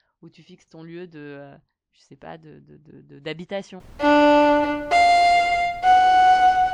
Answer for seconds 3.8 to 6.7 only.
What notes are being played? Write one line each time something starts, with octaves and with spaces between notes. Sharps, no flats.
D4
F5
F#5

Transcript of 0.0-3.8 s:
ou tu fixes ton lieu de, euh, je sais pas, de, d'habitation.